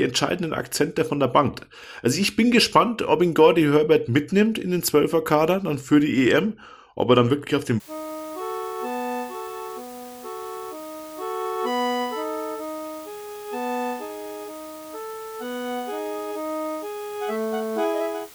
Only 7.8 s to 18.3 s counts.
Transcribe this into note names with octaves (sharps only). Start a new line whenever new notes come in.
D#4
F#4 A4
B3 A5
F#4 A4
B3
F#4 A4
D#4
F#4 A4
B3 B5
D#4 A4
D#4
G#4
B3 A5
D#4 G#4
D#4
A4
B3 F#5
D#4 G#4
D#4
G#4
F#5
A3 E5
F#5
E4 G#4 F#5
D#5
E5
F#5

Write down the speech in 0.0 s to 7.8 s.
entscheidenden Akzente von der Bank. Also ich bin gespannt, ob ihn Gordy Herbert mitnimmt in den Zwölferkader dann für die EM, ob er dann wirklich auf dem